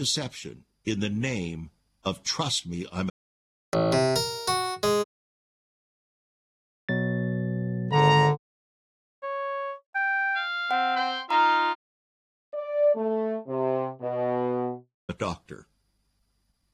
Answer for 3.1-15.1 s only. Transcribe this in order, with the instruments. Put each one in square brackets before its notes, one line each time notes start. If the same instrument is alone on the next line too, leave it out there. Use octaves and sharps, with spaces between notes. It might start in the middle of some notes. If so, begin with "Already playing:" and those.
[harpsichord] A1
C3
A#4
F#4
G#3
[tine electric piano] B2 F#3 A6
[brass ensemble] G#1 A#5 [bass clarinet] D3
[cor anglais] C#5
G5
[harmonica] F5
[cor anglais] C4 [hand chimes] F#5
[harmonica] G5 C6
[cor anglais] D#4 [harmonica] F4 F5 [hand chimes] A#5
[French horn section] D5
A3
C3
B2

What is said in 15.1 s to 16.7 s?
a doctor.